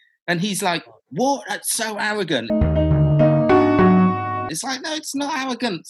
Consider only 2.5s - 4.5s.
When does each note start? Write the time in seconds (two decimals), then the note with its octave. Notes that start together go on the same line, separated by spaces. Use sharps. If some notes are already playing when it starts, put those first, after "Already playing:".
Already playing: A3 D#4
2.61 D#2
2.76 D#4
2.90 D3
3.19 A#3 D#4
3.49 D4 F#4
3.79 F#3 F#4